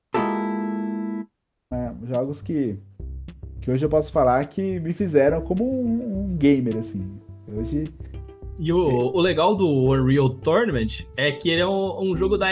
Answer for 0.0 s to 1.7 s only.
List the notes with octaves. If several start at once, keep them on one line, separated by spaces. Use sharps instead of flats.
G#3 A#3 E4 F4 G4 A4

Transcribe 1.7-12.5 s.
Jogos que, que hoje eu posso falar que me fizeram como um, um gamer, assim. Hoje e o, o, legal do Unreal Tournament é que ele é um, um, jogo da